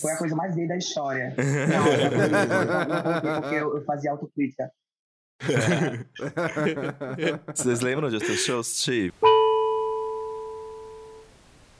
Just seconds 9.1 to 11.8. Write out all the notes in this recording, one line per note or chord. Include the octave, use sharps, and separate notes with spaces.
A4 A5 B5 D#7 F#7